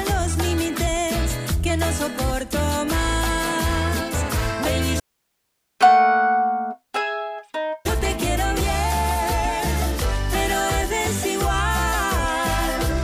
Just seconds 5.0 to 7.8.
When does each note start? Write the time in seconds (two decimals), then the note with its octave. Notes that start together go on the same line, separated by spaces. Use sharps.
5.81 A3 A#3 F#5
6.94 G#4 E5 G#5
7.54 D#4